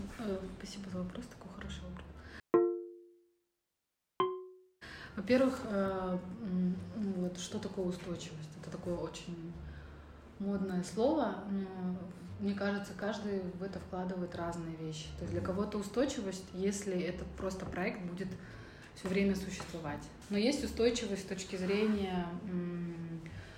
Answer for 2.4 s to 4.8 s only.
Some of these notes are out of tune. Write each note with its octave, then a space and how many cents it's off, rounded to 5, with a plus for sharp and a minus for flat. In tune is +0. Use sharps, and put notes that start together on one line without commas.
F4 +0 A4 +35
F#4 +0 C6 +0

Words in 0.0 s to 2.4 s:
Э, спасибо за вопрос, такой хороший вопрос.